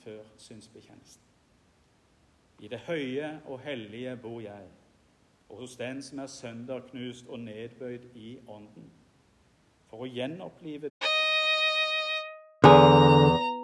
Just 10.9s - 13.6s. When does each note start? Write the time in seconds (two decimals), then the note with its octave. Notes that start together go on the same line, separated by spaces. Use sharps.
11.02 D#5
12.64 E2 D3 G#4 A#5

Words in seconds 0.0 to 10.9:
før synsbekjennelsen. I det høye og hellige bor jeg, og hos den som er sønderknust og nedbøyd i ånden, for å gjenopplive